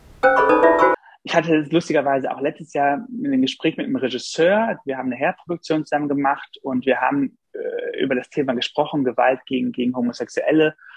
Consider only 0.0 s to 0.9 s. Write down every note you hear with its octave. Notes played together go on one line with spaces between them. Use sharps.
C#4 C5 G5 E6
G#4 A4 C#5 D#5 B5 C#6
D#4 B4 D5 A5 D#6
E4 F4 B4 D5 E5
F#4 C5 G#5 B5 C#6 E6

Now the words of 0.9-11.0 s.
ich hatte lustigerweise auch letztes Jahr in einem Gespräch mit einem Regisseur. Wir haben eine Herdproduktion zusammen gemacht und wir haben äh, über das Thema gesprochen, Gewalt gegen, gegen Homosexuelle.